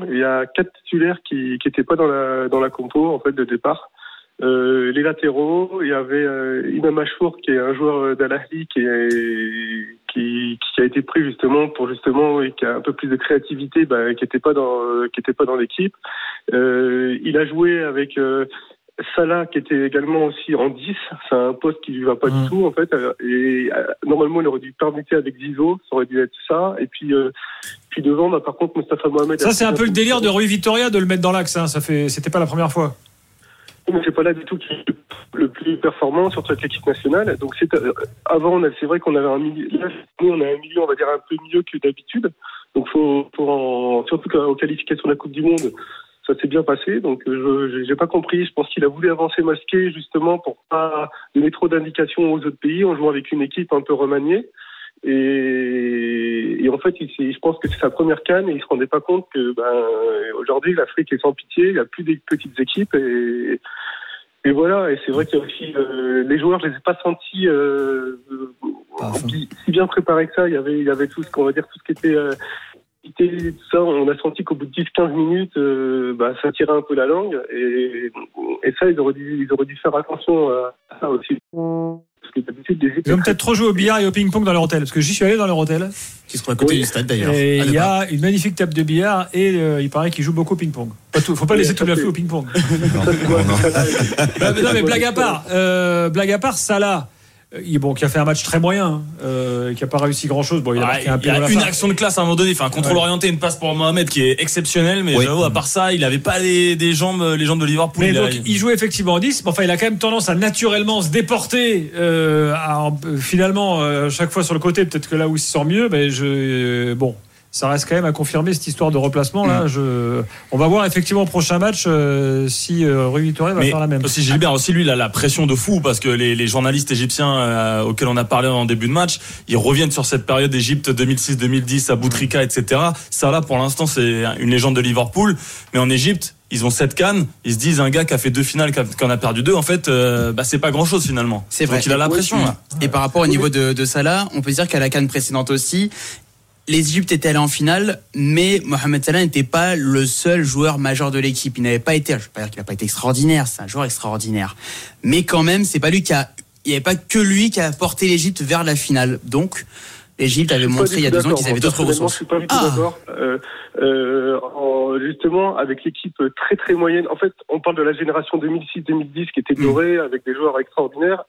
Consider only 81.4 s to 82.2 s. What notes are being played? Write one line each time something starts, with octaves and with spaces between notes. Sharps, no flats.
E3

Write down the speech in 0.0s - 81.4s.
Il y a quatre titulaires qui qui étaient pas dans la dans la compo en fait de départ. Euh, les latéraux, il y avait euh, Imam Achour qui est un joueur d'Al Ahly qui qui, qui a été pris justement pour justement et qui a un peu plus de créativité, bah, qui était pas dans qui était pas dans l'équipe. Euh, il a joué avec euh, Salah qui était également aussi en 10, c'est un poste qui lui va pas du tout en fait. Euh, Et euh, normalement il aurait dû permuter avec Zizou, ça aurait dû être ça. Et puis euh, puis devant, bah, par contre Mustafa Mohamed. Ça c'est un peu le délire de Rui Vittoria de le mettre dans l'axe. Hein. Ça fait, c'était pas la première fois. Mais c'est pas là du tout qui est le plus performant, surtout avec l'équipe nationale. Donc c'est euh, avant, c'est vrai qu'on avait un milieu. Là, on a un milieu, on va dire un peu mieux que d'habitude. Donc faut, surtout qu'aux qualifications de la Coupe du Monde, ça s'est bien passé. Donc euh, je j'ai pas compris. Je pense qu'il a voulu avancer masqué justement pour pas donner trop d'indications aux autres pays en jouant avec une équipe un peu remaniée. Et, et en fait, il, s'est- je pense que c'est sa première canne et il se rendait pas compte que ben, aujourd'hui l'Afrique est sans pitié. Il n'y a plus des petites équipes et, et voilà. Et c'est vrai qu'il y a aussi euh, les joueurs, je les ai pas sentis euh, si bien préparés que ça. Il y avait, il y avait tout ce qu'on va dire, tout ce qui était euh, tout ça, on a senti qu'au bout de 10-15 minutes, euh, bah, ça tirait un peu la langue. Et, et ça, ils auraient, dû, ils auraient dû faire attention à ça aussi.